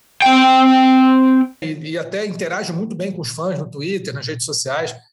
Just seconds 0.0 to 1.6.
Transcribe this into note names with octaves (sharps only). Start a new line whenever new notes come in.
C4 G5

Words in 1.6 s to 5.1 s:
E, e, até interage muito bem com os fãs no Twitter, nas redes sociais.